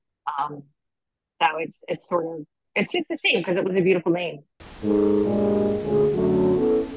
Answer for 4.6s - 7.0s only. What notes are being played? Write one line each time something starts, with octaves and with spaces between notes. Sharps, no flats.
G#2 A4
G2 A#2 G3 G#3
D2 A#2 C#3 G#3 G#4
F#2 D3 F#3 A3 F#4
B3 C#4 E4 A4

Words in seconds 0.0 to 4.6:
Um so it's it's sort of it's just a shame because it was a beautiful name.